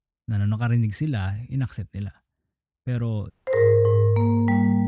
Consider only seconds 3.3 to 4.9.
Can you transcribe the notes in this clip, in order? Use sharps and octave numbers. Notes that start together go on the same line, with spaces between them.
C5
G#2 A#4
G#2
A#3
G3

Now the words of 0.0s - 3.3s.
na nakarinig sila, inaccept nila. Pero